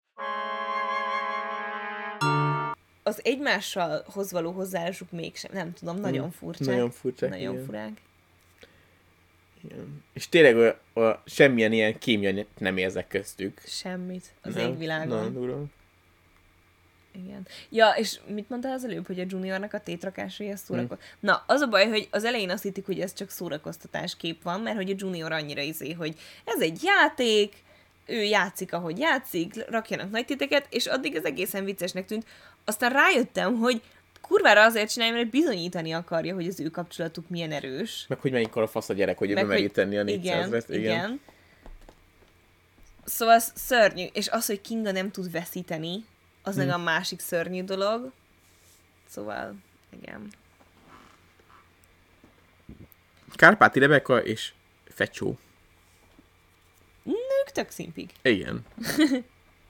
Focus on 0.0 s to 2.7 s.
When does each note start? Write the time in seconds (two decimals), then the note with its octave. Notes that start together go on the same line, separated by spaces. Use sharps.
0.18 G#3 A3 C#5 C6 C#6
2.21 D#2 D3 A3 F#4 A4 A#5 D6 F6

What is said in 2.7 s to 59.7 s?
az egymással hoz való hozzáállásuk mégsem, nem tudom, nagyon Mm. furcsa. Nagyon furcsák, Nagyon igen. furák. És tényleg a, a, semmilyen ilyen kémia nem érzek köztük. Semmit az Nem? égvilágon. Nagyon durva. Igen. Ja, és mit mondtál az előbb, hogy a juniornak a tétrakásai az Hm. szórakoztatás? Na, az a baj, hogy az elején azt hittik, hogy ez csak szórakoztatás kép van, mert hogy a junior annyira izé, hogy ez egy játék, ő játszik, ahogy játszik, rakjanak nagy titeket, és addig ez egészen viccesnek tűnt. Aztán rájöttem, hogy kurvára azért csinálja, mert bizonyítani akarja, hogy az ő kapcsolatuk milyen erős. Meg hogy mennyikor a fasz a gyerek, hogy hogy- meri tenni a 400 igen, igen. Igen. Szóval ez szörnyű, és az, hogy Kinga nem tud veszíteni, az Hm. meg a másik szörnyű dolog. Szóval, igen. Kárpáti Rebeka és Fecsó. Ők tök szimpik, Igen.